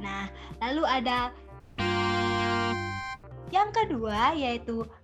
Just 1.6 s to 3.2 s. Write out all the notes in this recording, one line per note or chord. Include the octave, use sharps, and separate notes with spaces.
G2 A#3 F4 G5 C6